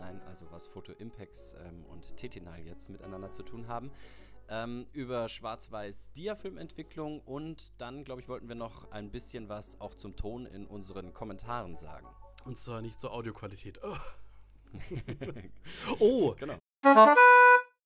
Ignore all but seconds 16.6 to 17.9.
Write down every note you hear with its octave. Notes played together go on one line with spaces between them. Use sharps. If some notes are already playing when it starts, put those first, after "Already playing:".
C#4
A3
D4
B4